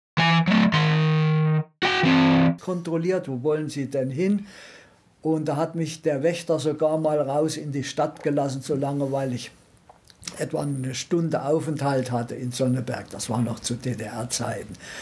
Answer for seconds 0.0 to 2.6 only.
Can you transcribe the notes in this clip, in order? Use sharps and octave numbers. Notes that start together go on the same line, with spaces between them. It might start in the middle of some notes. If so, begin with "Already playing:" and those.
E3 G#5
F#3 A3
D#3 C6
F#4 G5
E3 C4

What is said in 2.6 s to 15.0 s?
kontrolliert, wo wollen Sie denn hin? Und da hat mich der Wächter sogar mal raus in die Stadt gelassen, so lange, weil ich etwa eine Stunde Aufenthalt hatte in Sonneberg. Das war noch zu DDR-Zeiten.